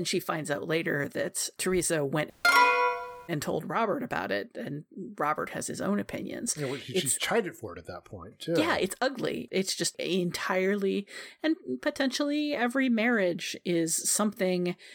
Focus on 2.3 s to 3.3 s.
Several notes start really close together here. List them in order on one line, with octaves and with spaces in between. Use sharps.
F5 C6 C#6 B4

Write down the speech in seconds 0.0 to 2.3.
she finds out later that Teresa went